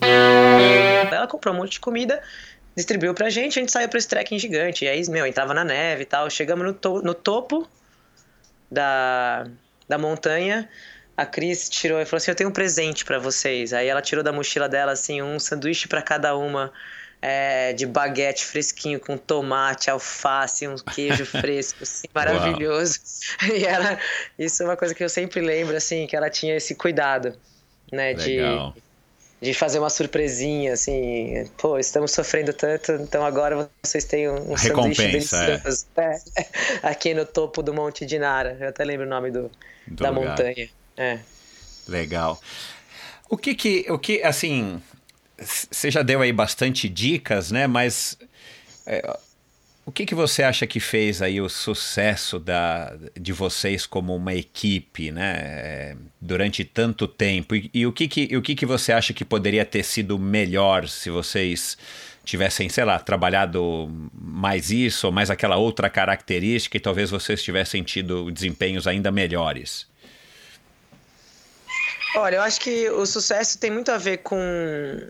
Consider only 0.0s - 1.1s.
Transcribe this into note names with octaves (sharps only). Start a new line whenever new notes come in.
B2 B3
G3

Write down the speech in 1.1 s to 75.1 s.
Aí ela comprou um monte de comida, distribuiu pra gente, a gente saiu pra esse trekking gigante. E aí, meu, entrava na neve e tal. Chegamos no, to- no topo da, da montanha. A Cris tirou e falou assim: Eu tenho um presente pra vocês. Aí ela tirou da mochila dela assim um sanduíche pra cada uma. É, de baguete fresquinho com tomate, alface, um queijo fresco, assim, maravilhoso. E ela, isso é uma coisa que eu sempre lembro, assim, que ela tinha esse cuidado, né, Legal. de de fazer uma surpresinha, assim, pô, estamos sofrendo tanto, então agora vocês têm um, um sanduíche delicioso é. aqui no topo do Monte de Nara. Eu até lembro o nome do, do da lugar. montanha. É. Legal. O que que, o que, assim, você já deu aí bastante dicas, né? Mas é, o que, que você acha que fez aí o sucesso da, de vocês como uma equipe, né? É, durante tanto tempo? E, e, o, que, que, o que, que você acha que poderia ter sido melhor se vocês tivessem, sei lá, trabalhado mais isso ou mais aquela outra característica e talvez vocês tivessem tido desempenhos ainda melhores? Olha, eu acho que o sucesso tem muito a ver com.